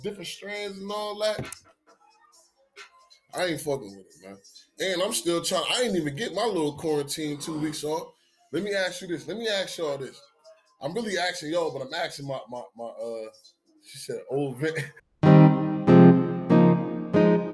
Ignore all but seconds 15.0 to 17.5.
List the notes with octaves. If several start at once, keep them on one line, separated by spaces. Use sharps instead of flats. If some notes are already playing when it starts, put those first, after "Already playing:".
D#3 G3 C4 D#4
C3 F3 G#3 C4
C#3 F3 A#3 D#4
F3 G#3 D#4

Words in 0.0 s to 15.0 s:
different strands and all that. I ain't fucking with it, man. And I'm still trying. I ain't even get my little quarantine two weeks off. Let me ask you this. Let me ask y'all this. I'm really asking y'all, but I'm asking my my my uh she said old Vent.